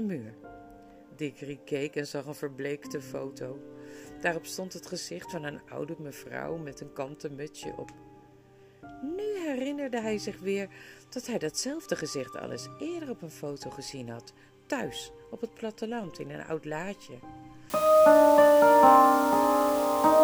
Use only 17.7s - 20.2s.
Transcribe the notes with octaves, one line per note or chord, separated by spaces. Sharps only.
D#5
D4
D5
A#4
C4
G#4
D#4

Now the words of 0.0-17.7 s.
muur. Dickery keek en zag een verbleekte foto. Daarop stond het gezicht van een oude mevrouw met een kanten mutsje op. Nu herinnerde hij zich weer dat hij datzelfde gezicht al eens eerder op een foto gezien had, thuis op het platteland in een oud laadje.